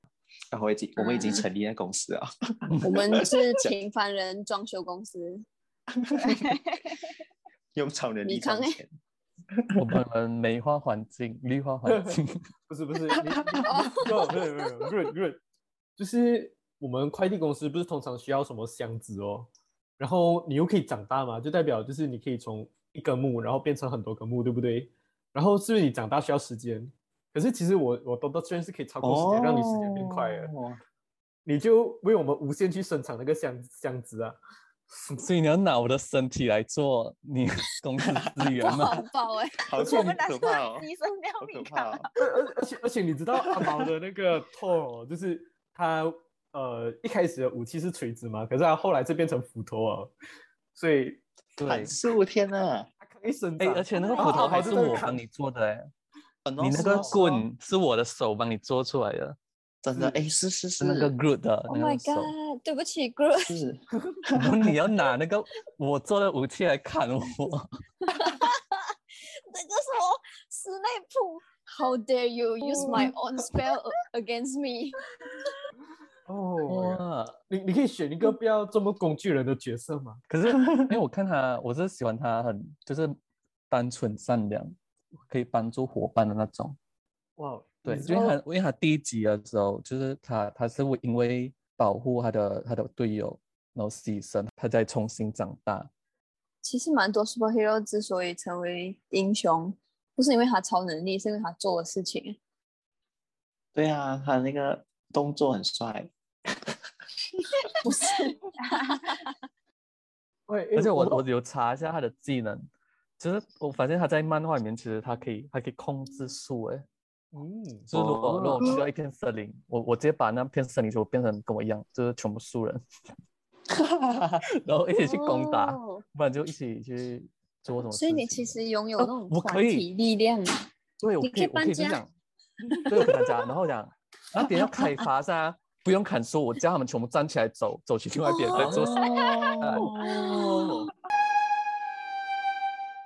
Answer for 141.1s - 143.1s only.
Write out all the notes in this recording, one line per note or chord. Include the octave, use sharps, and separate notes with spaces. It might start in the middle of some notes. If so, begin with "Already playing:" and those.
Already playing: G#5
G5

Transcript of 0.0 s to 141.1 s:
然后已经我们已经成立了公司啊，我们是平凡人装修公司，用超能力你扛欸赚钱。我们美化环境、绿化环境。不 是不是，没 有没有没有 good good，就是我们快递公司不是通常需要什么箱子哦，然后你又可以长大嘛，就代表就是你可以从一根木然后变成很多根木，对不对？然后是不是你长大需要时间？可是其实我我都都虽然是可以操控时间，让你时间变快了，哦你就为我们无限去生产那个箱箱子啊。所以你要拿我的身体来做你公司资源我吗？好爆哎，好可怕好可怕。而而而且而且你知道阿毛的那个 Thor 哦就是 他呃一开始的武器是锤子嘛，可是他后来就变成斧头啊，所以对，砍树，天呐！他可以生哎，长。而且那个哦斧头还是我帮你做的哎，哦你那个棍是我的手帮你做出来的。真的，是哎，是是是，是那个 Groot 的 Oh my。god！对不起，Groot，是 然后你要拿那个我做的武器来砍我，那个什么斯内普，How dare you use my own spell against me？哦，哇！你你可以选一个不要这么工具人的角色吗？可是因为我看他，我是喜欢他很就是单纯善良，可以帮助伙伴的那种。哇，对，因为他因为他第一集的时候，就是他他是会因为保护他的他的队友，然后牺牲，他再重新长大。其实蛮多 superhero 之所以成为英雄，不是因为他超能力，是因为他做的事情。对啊，他那个动作很帅，不是，喂，而且我诶我有查一下他的技能，就是我发现他在漫画里面其实他可以他可以控制树，诶，嗯，就是如果哦。如果需要一片森林，我我直接把那片森林就变成跟我一样，就是全部树人，然后一起去攻打，哦。不然就一起去做什么。所以你其实拥有那种哦我可以。团体力量。对，我可以可以，我可以搬家。就讲，对，我跟他讲，然后讲，那边要开发噻，不用砍树，我叫他们全部站起来走，走去另外一边再做事，哦，